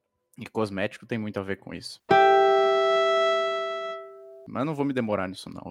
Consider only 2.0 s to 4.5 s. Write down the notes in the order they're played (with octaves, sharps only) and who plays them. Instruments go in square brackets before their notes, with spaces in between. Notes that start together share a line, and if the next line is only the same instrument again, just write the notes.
[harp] G4 [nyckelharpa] E5